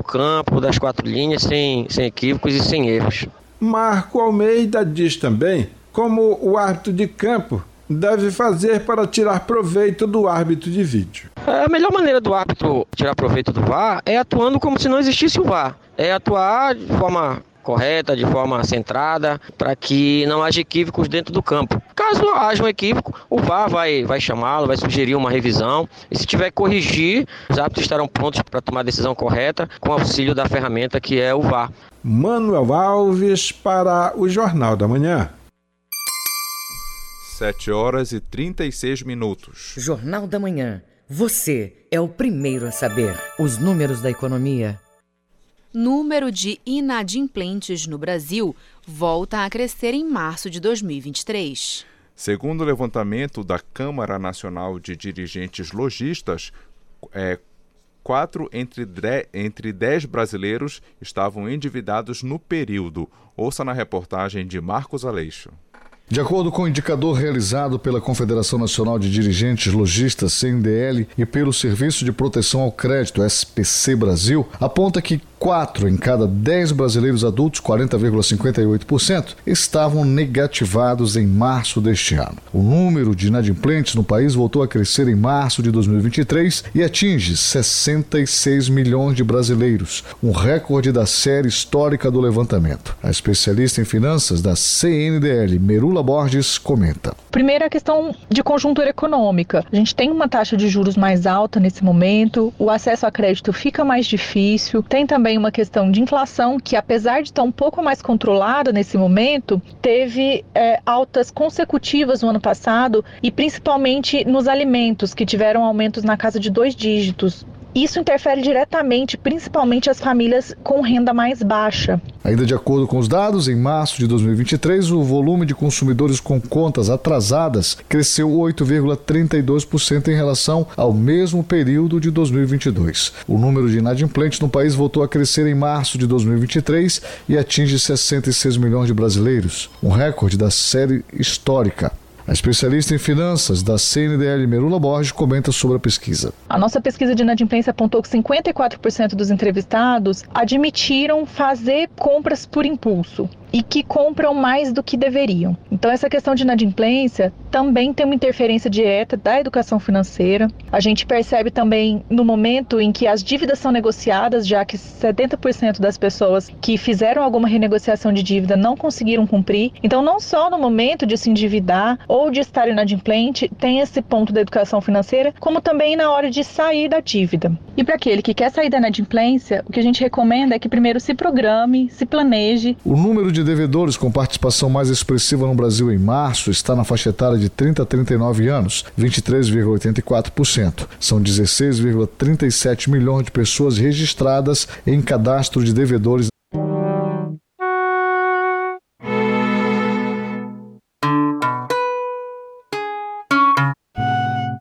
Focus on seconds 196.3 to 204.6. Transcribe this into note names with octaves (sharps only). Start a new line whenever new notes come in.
D#3 F#3 G3
F#4
B2 G#3 B3 A4
D3
B2
B4
G#4
C#4
C#3
A2 C3 F#5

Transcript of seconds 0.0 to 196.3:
campo, das quatro linhas, sem, sem equívocos e sem erros. Marco Almeida diz também como o árbitro de campo deve fazer para tirar proveito do árbitro de vídeo. A melhor maneira do árbitro tirar proveito do VAR é atuando como se não existisse o VAR. É atuar de forma correta, de forma centrada, para que não haja equívocos dentro do campo. Caso haja um equívoco, o VAR vai, vai chamá-lo, vai sugerir uma revisão e se tiver que corrigir, os árbitros estarão prontos para tomar a decisão correta com auxílio da ferramenta que é o VAR. Manuel Alves para o Jornal da Manhã. 7 horas e 36 minutos. Jornal da Manhã. Você é o primeiro a saber os números da economia. Número de inadimplentes no Brasil volta a crescer em março de 2023. Segundo o levantamento da Câmara Nacional de Dirigentes Logistas, é, quatro entre, entre dez brasileiros estavam endividados no período. Ouça na reportagem de Marcos Aleixo. De acordo com o indicador realizado pela Confederação Nacional de Dirigentes Logistas, CNDL, e pelo Serviço de Proteção ao Crédito, SPC Brasil, aponta que 4 em cada 10 brasileiros adultos, 40,58%, estavam negativados em março deste ano. O número de inadimplentes no país voltou a crescer em março de 2023 e atinge 66 milhões de brasileiros, um recorde da série histórica do levantamento. A especialista em finanças da CNDL, Merula Borges, comenta. Primeiro, a questão de conjuntura econômica. A gente tem uma taxa de juros mais alta nesse momento, o acesso a crédito fica mais difícil, tem também também uma questão de inflação que, apesar de estar um pouco mais controlada nesse momento, teve é, altas consecutivas no ano passado e principalmente nos alimentos, que tiveram aumentos na casa de dois dígitos. Isso interfere diretamente, principalmente as famílias com renda mais baixa. Ainda de acordo com os dados, em março de 2023, o volume de consumidores com contas atrasadas cresceu 8,32% em relação ao mesmo período de 2022. O número de inadimplentes no país voltou a crescer em março de 2023 e atinge 66 milhões de brasileiros, um recorde da série histórica. A especialista em finanças da CNDL Merula Borges comenta sobre a pesquisa. A nossa pesquisa de inadimplência apontou que 54% dos entrevistados admitiram fazer compras por impulso e que compram mais do que deveriam. Então, essa questão de inadimplência também tem uma interferência direta da educação financeira. A gente percebe também no momento em que as dívidas são negociadas, já que 70% das pessoas que fizeram alguma renegociação de dívida não conseguiram cumprir. Então, não só no momento de se endividar ou de estar inadimplente tem esse ponto da educação financeira, como também na hora de sair da dívida. E para aquele que quer sair da inadimplência, o que a gente recomenda é que primeiro se programe, se planeje. O número de devedores com participação mais expressiva no Brasil em março está na faixa etária de 30 a 39 anos, 23,84%. São 16,37 milhões de pessoas registradas em cadastro de devedores